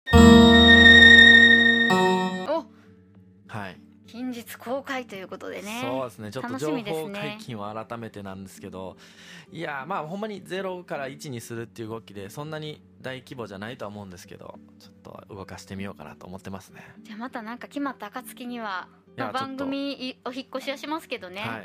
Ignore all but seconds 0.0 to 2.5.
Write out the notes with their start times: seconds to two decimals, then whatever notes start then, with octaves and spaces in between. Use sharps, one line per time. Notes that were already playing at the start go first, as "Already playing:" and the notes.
0.13 E2 G#3 A#3 E4 A#6
1.90 F#3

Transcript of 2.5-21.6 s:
お！はい。近日公開ということでね。そうですね。ちょっと情報解禁は改めてなんですけど いやまあほんまに0から1にするっていう動きでそんなに大規模じゃないとは思うんですけどちょっと動かしてみようかなと思ってますね。じゃあまたなんか決まった暁には、まあ番組いお引っ越しはしますけどね、はい。